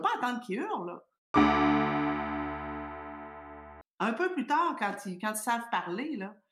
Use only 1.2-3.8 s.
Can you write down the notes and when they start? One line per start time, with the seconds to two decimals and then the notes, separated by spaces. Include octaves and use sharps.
1.34 D2 D3 D6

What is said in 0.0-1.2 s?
pas attendre qu'il hurle.